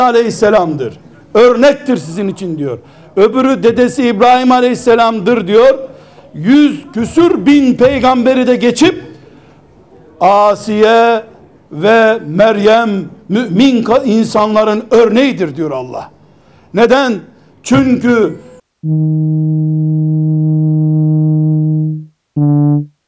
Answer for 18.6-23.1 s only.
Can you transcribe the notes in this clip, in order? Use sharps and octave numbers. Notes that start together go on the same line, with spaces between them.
D#3
D3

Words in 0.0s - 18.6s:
Aleyhisselam'dır. Örnektir sizin için diyor. Öbürü dedesi İbrahim Aleyhisselam'dır diyor. Yüz küsür bin peygamberi de geçip Asiye ve Meryem mümin insanların örneğidir diyor Allah. Neden? Çünkü